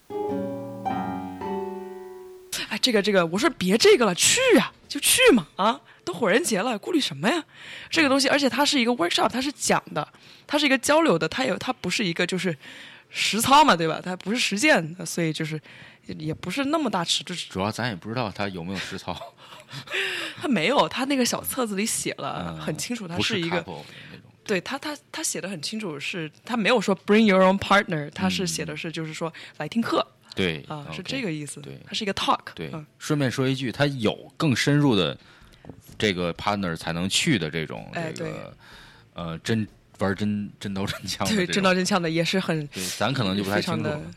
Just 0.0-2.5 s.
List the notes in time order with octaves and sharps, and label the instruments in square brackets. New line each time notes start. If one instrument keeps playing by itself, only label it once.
[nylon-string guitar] D#4 G4 G#4
A#2 G3 C#4
[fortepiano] F#2 G5
[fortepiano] G3 [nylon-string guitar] F#4 A5